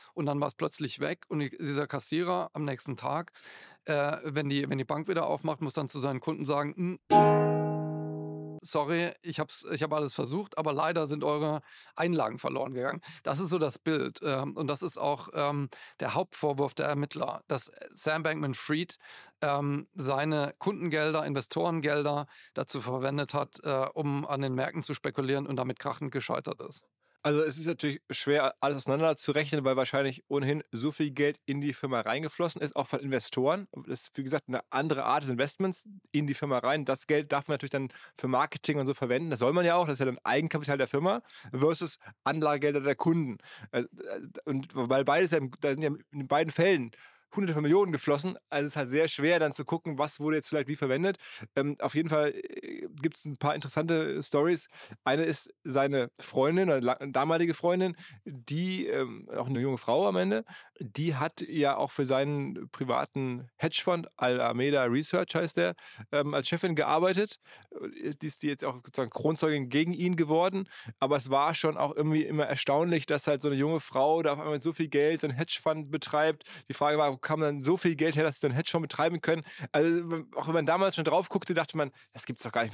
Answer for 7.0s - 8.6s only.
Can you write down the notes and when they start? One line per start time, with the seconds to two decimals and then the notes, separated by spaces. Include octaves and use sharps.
7.10 D#3 G#3 B3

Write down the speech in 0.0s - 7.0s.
Und dann war es plötzlich weg und dieser Kassierer am nächsten Tag, äh, wenn, die, wenn die Bank wieder aufmacht, muss dann zu seinen Kunden sagen, hm,